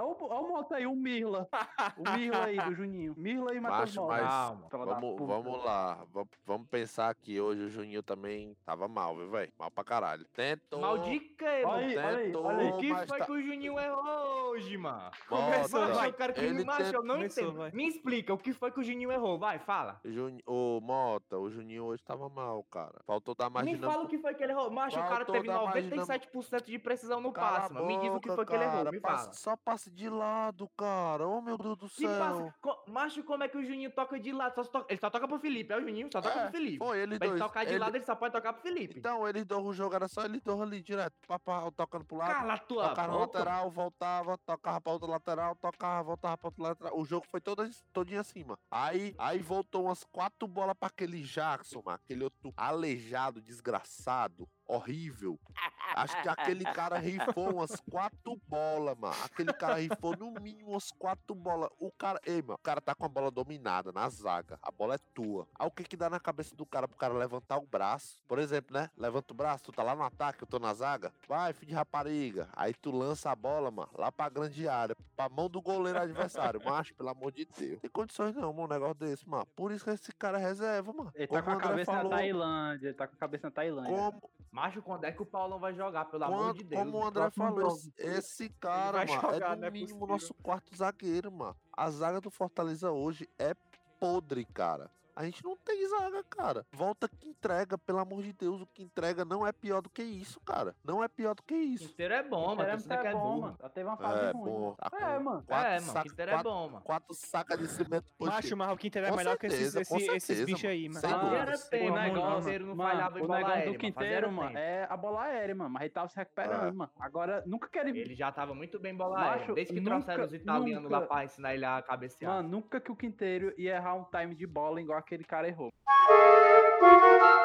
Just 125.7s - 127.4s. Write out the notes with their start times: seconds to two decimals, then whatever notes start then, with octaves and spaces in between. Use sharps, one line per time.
125.87 G#5 C#6
126.08 G#4 A4 D#5 F5
126.80 F4 F#4 F5 C#6
127.00 F#4 A#4 C#6
127.20 F5 A5 E6 F6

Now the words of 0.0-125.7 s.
o, é o moto aí, o Mirla. o Mirla aí do Juninho. Mirla e Matheus Motos. mas vamos, vamos lá, va- vamos pensar que hoje o Juninho também tava mal, viu, velho? Mal pra caralho. Tentou. Mal de quê, Olha mano? olha aí, olha aí. O que mas foi tá- que o Juninho errou hoje, mano? Começou. Macho, eu quero que Ele me macho, eu não Começou, entendo. vai. Me explica, o que foi que o Juninho errou? Vai, fala. Juni... Ô, Mota, o Juninho hoje tava mal, cara. Faltou dar mais Me dinâmica. fala o que foi que ele errou. Macho, o cara teve dar mais 97% de precisão no passe. Me diz o que foi que ele errou, cara, me passe- fala. Só passe de lado, cara. Oh, meu Deus do Que céu. passe. Co- Macho, como é que o Juninho toca de lado? Só toca- Ele só toca pro Felipe, é o Juninho, só toca É, pro Felipe. Foi eles Pra ele dois. tocar de ele- lado, ele só pode tocar pro Felipe. Então, eles dois, o jogo era só eles dois ali direto. Papá, tocando pro lado. Cala a tua Tocava boca. lateral, voltava, tocava pra outra lateral, tocava, voltava pra outra lateral. O jogo foi todo, todinho mano. Aí, aí voltou umas quatro bolas pra aquele Jackson, mano. Aquele outro aleijado, desgraçado, horrível. Acho que aquele cara rifou umas quatro bolas, mano. Aquele cara rifou no mínimo umas quatro bolas. O cara, ei, mano, o cara tá com a bola dominada na zaga. A bola é tua. Aí o que que dá na cabeça do cara pro cara levantar o braço? Por exemplo, né? Levanta o braço, tu tá lá no ataque, eu tô na zaga. Vai, filho de rapariga. Aí tu lança a bola, mano, lá pra grande área, pra mão do goleiro adversário. Macho, pelo amor de Deus. Tem condições não, mano, um negócio desse, mano. Por isso que esse cara é reserva, mano. Ele tá Como com a cabeça falou, na Tailândia. Ele tá com a cabeça na Tailândia. Como, Macho, quando é que o Paulão vai jogar, pelo amor Quando- de Deus? como o André falou, jogo. esse, cara, mano, jogar, é não é no mínimo possível. nosso quarto zagueiro, mano. A zaga do Fortaleza hoje é podre, cara. A gente não tem zaga, cara. Volta que entrega, pelo amor de Deus. O que entrega não é pior do que isso, cara. Não é pior do que isso. Quinteiro é bom, mano. Quinteiro Torcida que é bom, mano. Já teve uma fase É, ruim. bom. Tá É, com mano. Quatro é, mano. sacas- Quinteiro é quatro- bom, mano. Quatro sacas de cimento por Macho, mas o Quinteiro é Com melhor que esses, certeza, esse- esses certeza, bichos aí, mano. Sem. Era tempo, o. O negócio, não falhava em o bola aérea, do mano. Fazia Quinteiro, mano, é a bola aérea, mano. Mas ele tava se recuperando, É. mano. Agora, nunca que ele... Ele já tava muito bem bola aérea. Desde que trouxeram os italianos lá pra ensinar ele a cabecear. Mano, nunca que o Quinteiro ia errar um time de bola igual aquele cara errou,